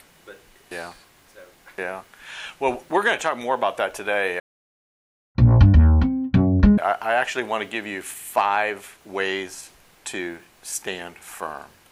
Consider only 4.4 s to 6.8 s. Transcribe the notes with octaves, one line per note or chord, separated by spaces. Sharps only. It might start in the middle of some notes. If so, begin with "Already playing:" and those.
A#1
G2
D#2
C4
F#2
G#3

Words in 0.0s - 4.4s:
But yeah. So. Yeah. Well, we're going to talk more about that today.